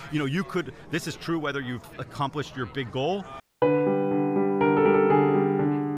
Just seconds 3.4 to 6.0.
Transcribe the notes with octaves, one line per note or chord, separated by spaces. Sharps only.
D3 B4
G3
D3
G3
D3 A#4
A4
G3 A#4
A4
D3 G#4
G3
D3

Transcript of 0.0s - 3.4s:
You know, you could. This is true whether you've accomplished your big goal.